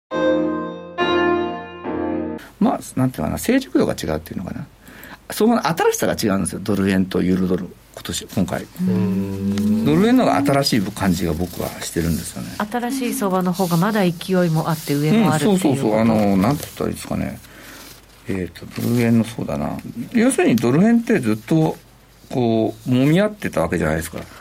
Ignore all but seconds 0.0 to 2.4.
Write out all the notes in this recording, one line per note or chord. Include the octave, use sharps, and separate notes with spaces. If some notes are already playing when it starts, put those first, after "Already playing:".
F2 F3 A#3 D#4 C5
F2 F3 A#3 D#4 F4
F2 F3 A#3 D#4